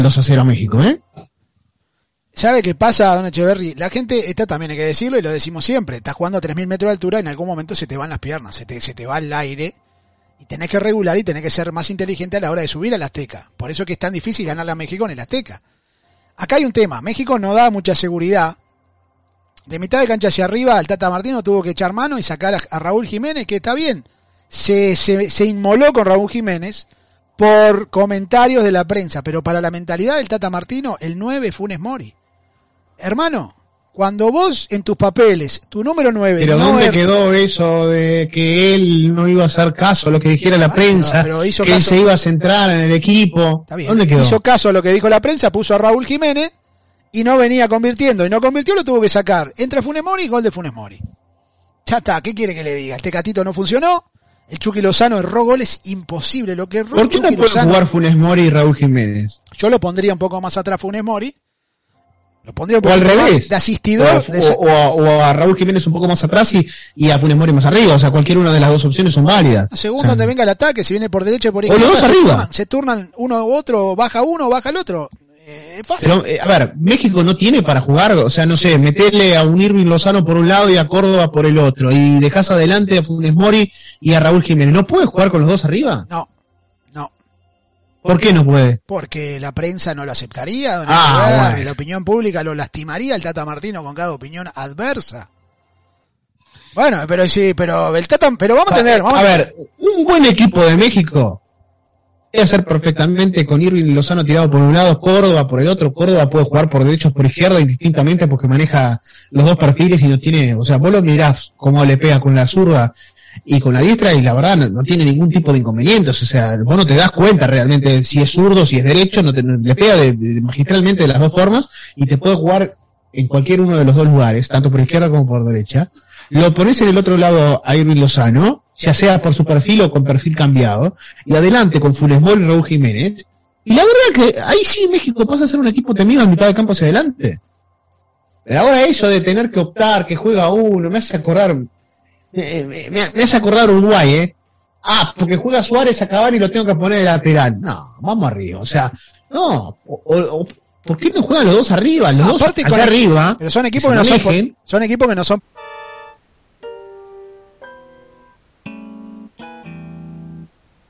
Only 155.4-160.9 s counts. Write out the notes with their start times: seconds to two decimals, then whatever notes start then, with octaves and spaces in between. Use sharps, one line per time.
155.56 A4 A#4 D5 D#5 A5
156.63 G4 A#4 D5
157.62 B2 E3 B3 C5 B5 G6
158.66 G3 A3 C#4
159.39 A#3 E4 B4 G#5
159.63 E2 E3 G3 A3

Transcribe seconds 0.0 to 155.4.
el 2 a 0 a México, ¿eh? ¿Sabe qué pasa, Don Echeverry? La gente, está también hay que decirlo y lo decimos siempre, estás jugando a 3.000 metros de altura y en algún momento se te van las piernas, se te, se te va el aire y tenés que regular y tenés que ser más inteligente a la hora de subir al Azteca. Por eso es que es tan difícil ganarle a México en el Azteca. Acá hay un tema, México no da mucha seguridad. De mitad de cancha hacia arriba, el Tata Martino tuvo que echar mano y sacar a, a Raúl Jiménez, que está bien. Se, se, se inmoló con Raúl Jiménez por comentarios de la prensa, pero para la mentalidad del Tata Martino, el 9 Funes Mori. Hermano, cuando vos en tus papeles, tu número 9 Pero no ¿dónde es- quedó eso de que él no iba a hacer caso a lo que dijera la Ah, prensa, que él se iba a centrar en el equipo? Está bien. ¿Dónde quedó? Hizo caso a lo que dijo la prensa, puso a Raúl Jiménez y no venía convirtiendo y no convirtió, lo tuvo que sacar. Entra Funes Mori, gol de Funes Mori. Ya está, ¿qué quiere que le diga? Este catito no funcionó, el Chucky Lozano erró goles imposible. Lo que erró ¿Por qué no puede Lozano- jugar Funes Mori y Raúl Jiménez? Yo lo pondría un poco más atrás Funes Mori. Lo pondría un O al revés. de asistidor. O, de- o- o a, o Raúl Jiménez un poco más atrás y, y a Funes Mori más arriba. O sea, cualquier una de las dos opciones son válidas. según O sea, donde venga el ataque, si viene por derecha o por O los izquierda, dos se, arriba. turnan, se turnan uno u otro, baja uno, baja el otro. Eh, fácil. Pero, eh, a ver, México no tiene para jugar, o sea, no sé, meterle a un Irving Lozano por un lado y a Córdoba por el otro, y dejas adelante a Funes Mori y a Raúl Jiménez. ¿No puede jugar con los dos arriba? No, ¿Por qué no puede? porque la prensa no lo aceptaría, don Ah, bueno. la opinión pública lo lastimaría el Tata Martino con cada opinión adversa. Bueno, pero sí, pero el Tata, pero vamos a tener, vamos a ver, un buen equipo de México puede hacer perfectamente con Irving Lozano tirado por un lado, Córdoba por el otro. Córdoba puede jugar por derecha o por izquierda indistintamente porque maneja los dos perfiles y no tiene, o sea, vos lo mirás cómo le pega con la zurda y con la diestra y la verdad no, tiene ningún tipo de inconvenientes. O sea, vos no te das cuenta realmente si es zurdo, si es derecho, no te, le pega de- magistralmente de las dos formas y te puede jugar en cualquier uno de los dos lugares, tanto por izquierda como por derecha. Lo pones en el otro lado a Irving Lozano, ya sea por su perfil o con perfil cambiado, y adelante con Funes Mori y Raúl Jiménez. Y la verdad que ahí sí México pasa a ser un equipo temido en mitad de campo hacia adelante. Ahora eso de tener que optar, que juega uno, me hace acordar, me, me- me- me hace acordar Uruguay, ¿eh? Ah, porque juega Suárez a Cavani y lo tengo que poner de lateral. No, vamos arriba. O sea, no, o- ¿por qué no juegan los dos arriba? Los dos allá con- arriba. Pero son equipos que no son, son equipos que no son